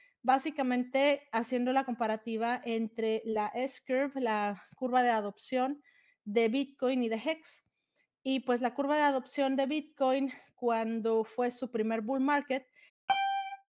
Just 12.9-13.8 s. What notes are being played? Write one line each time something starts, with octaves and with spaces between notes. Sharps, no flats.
G5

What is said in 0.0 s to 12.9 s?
básicamente haciendo la comparativa entre la S-curve, la curva de adopción de Bitcoin y de Hex. Y pues la curva de adopción de Bitcoin cuando fue su primer bull market